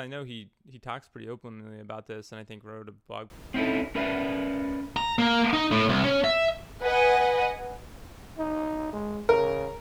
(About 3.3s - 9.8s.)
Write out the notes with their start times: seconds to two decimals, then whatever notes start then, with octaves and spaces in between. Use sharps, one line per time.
3.54 C4 C#4 D#4 E4 A4
3.95 C#4 A#4 B4 D5 E5
4.97 A#5
5.19 A#3
5.53 D#4
5.72 A2
5.89 C2
6.04 C#4
6.24 E5
6.82 B4 D#5 F#5 G#5
8.38 D#4
8.93 G#3
9.29 C#3 A#4